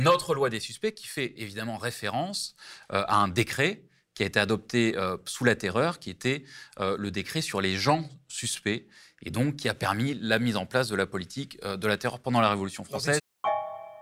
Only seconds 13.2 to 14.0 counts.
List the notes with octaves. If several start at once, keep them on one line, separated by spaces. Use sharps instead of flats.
D#5 E5 G5 G#5 C#6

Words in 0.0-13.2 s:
Notre loi des suspects, qui fait évidemment référence euh, à un décret qui a été adopté euh, sous la terreur, qui était euh, le décret sur les gens suspects, et donc qui a permis la mise en place de la politique euh, de la terreur pendant la Révolution Dans une française.